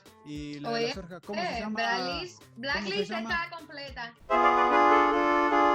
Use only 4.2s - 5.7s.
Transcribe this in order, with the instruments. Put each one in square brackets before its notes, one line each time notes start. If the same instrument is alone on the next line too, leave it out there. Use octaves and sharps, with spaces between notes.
[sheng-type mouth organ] B3 F4 G#4 C5 E5
D5 F5
B4 D5
D4 F4 G#4 B4
A4
D4 F4 A4
D4 F4 G#4